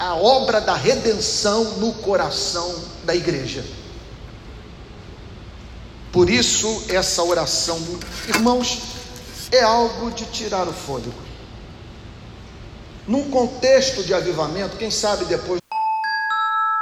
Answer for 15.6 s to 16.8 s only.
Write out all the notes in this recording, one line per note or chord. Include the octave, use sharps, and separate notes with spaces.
A5
G#6
E6